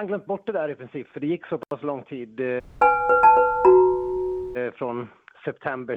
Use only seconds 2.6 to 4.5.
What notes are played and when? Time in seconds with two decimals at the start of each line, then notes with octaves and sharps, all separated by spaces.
2.81 B4 G#5
3.09 B4
3.23 A5
3.37 B4
3.65 F#4 A#5